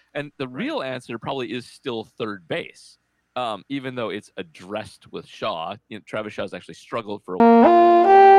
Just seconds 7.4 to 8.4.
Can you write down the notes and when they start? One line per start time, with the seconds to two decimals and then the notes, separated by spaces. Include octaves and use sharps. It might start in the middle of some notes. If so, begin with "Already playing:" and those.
Already playing: A#3
7.64 F4
8.06 G4